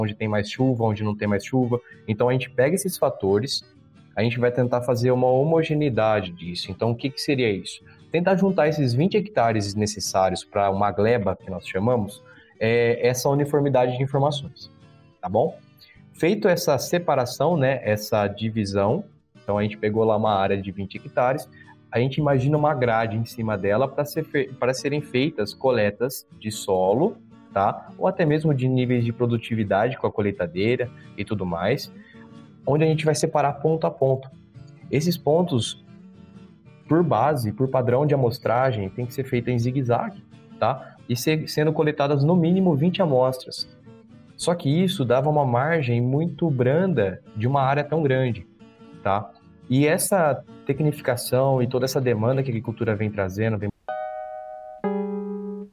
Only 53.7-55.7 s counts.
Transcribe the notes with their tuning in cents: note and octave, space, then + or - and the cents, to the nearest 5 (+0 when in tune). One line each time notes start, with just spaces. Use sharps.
D#5 +0 F#5 +20
G3 +0 G#4 +0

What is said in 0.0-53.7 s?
onde tem mais chuva, onde não tem mais chuva. Então a gente pega esses fatores, a gente vai tentar fazer uma homogeneidade disso. Então o que, que seria isso? Tentar juntar esses 20 hectares necessários para uma gleba, que nós chamamos, é essa uniformidade de informações, tá bom? Feito essa separação, né, essa divisão, então a gente pegou lá uma área de 20 hectares, a gente imagina uma grade em cima dela para ser serem feitas coletas de solo, tá? Ou até mesmo de níveis de produtividade com a coletadeira e tudo mais, onde a gente vai separar ponto a ponto. Esses pontos, por base, por padrão de amostragem, tem que ser feito em zigue-zague, tá? E ser, sendo coletadas no mínimo 20 amostras. Só que isso dava uma margem muito branda de uma área tão grande, tá? E essa tecnificação e toda essa demanda que a agricultura vem trazendo, vem